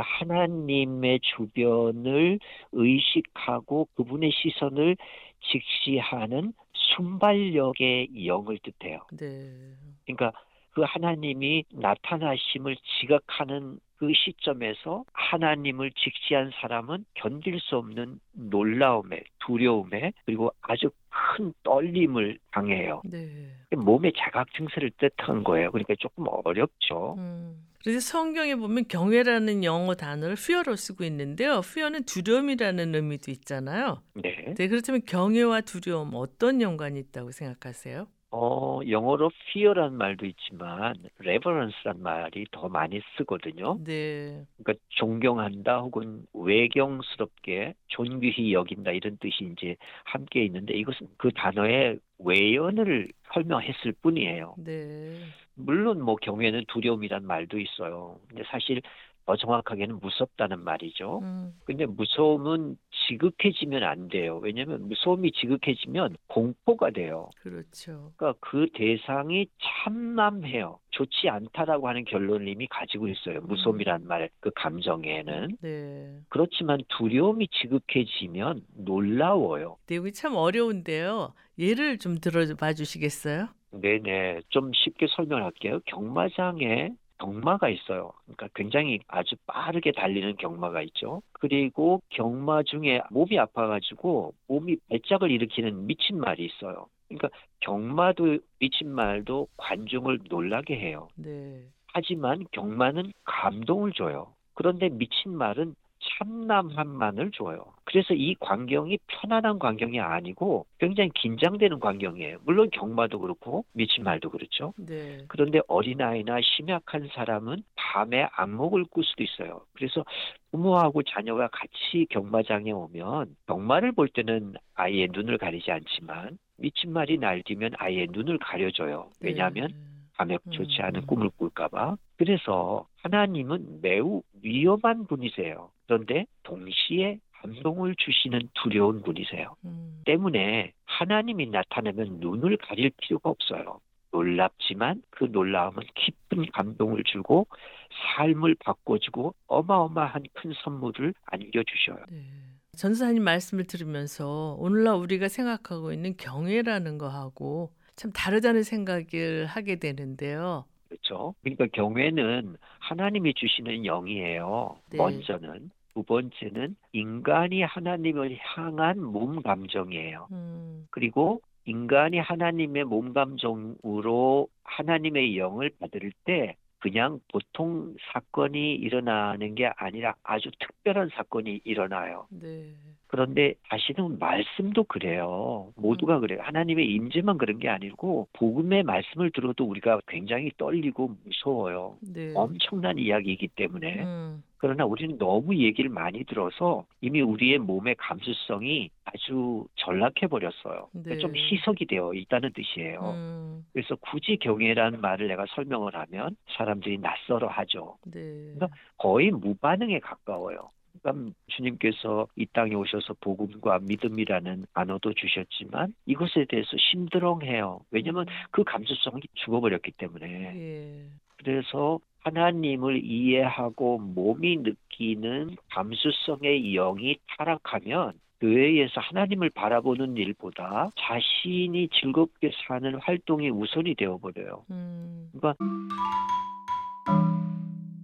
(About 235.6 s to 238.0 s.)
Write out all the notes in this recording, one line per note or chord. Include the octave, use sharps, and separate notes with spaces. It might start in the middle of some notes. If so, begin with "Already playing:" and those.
Already playing: G3 E4 D6
D6
B5
A5
B5
B5
B5
E3 G3 D4 B5